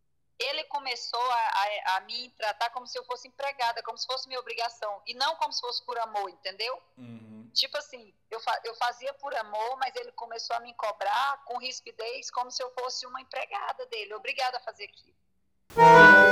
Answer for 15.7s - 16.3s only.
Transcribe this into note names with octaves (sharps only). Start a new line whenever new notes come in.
E3 A#4
G#2 B4
G3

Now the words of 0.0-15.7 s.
ele começou a, a, a, me tratar como se eu fosse empregada, como se fosse minha obrigação, e não como se fosse por amor, entendeu? Uhum. Tipo assim, eu, fa, eu fazia por amor, mas ele começou a me cobrar com rispidez, como se eu fosse uma empregada dele, obrigada a fazer aquilo.